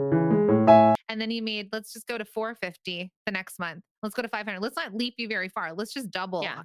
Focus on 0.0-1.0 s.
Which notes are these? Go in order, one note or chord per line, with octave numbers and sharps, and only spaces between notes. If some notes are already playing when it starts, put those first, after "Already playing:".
Already playing: C#3
E3
G#3
A2
A2 E5 G#5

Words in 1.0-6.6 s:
And then you made, let's just go to 450 the next month. Let's go to 500. Let's not leap you very far. Let's just double Yeah.